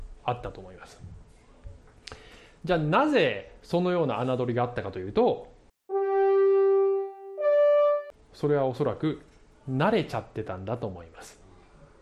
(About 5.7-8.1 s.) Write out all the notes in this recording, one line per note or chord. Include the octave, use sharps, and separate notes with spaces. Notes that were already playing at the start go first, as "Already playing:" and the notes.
G4
D5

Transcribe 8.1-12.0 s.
それはおそらく慣れちゃってたんだと思います。